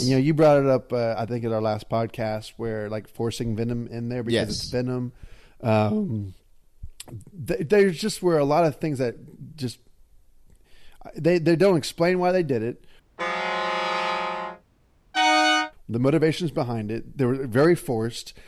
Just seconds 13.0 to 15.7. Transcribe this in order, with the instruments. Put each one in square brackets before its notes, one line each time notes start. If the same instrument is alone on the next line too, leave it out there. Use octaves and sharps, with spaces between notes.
[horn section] F3 F#3 G#3
D#4 F#5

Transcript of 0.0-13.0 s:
And, you know, you brought it up. Uh, I think at our last podcast where like forcing Venom in there because Yes. it's Venom. Um, th- there's just were a lot of things that just they they don't explain why they did it.